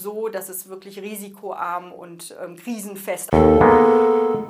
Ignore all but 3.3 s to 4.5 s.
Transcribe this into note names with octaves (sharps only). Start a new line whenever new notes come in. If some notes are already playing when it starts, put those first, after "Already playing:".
D#2 A4
G#3 A#3 B3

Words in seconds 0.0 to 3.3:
so, dass es wirklich risikoarm und ähm, krisenfest